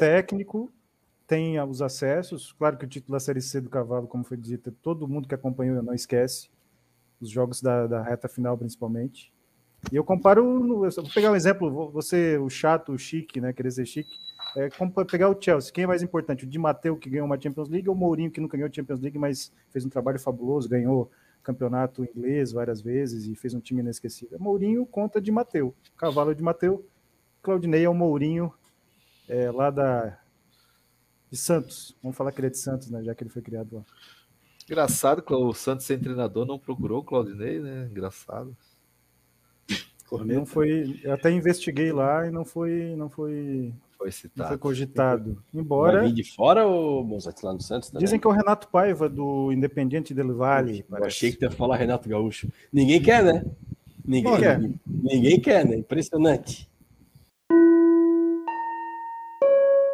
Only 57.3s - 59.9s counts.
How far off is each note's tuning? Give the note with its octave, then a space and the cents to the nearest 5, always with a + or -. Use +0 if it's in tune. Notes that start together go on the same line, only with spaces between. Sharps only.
E4 +25
A#5 -25
C#5 -5